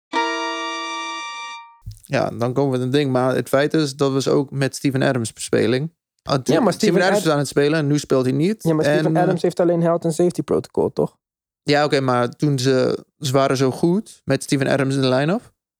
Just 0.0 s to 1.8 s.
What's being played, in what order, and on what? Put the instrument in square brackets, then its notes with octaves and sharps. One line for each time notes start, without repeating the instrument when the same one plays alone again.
[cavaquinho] E4 A#4 [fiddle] A#5 D6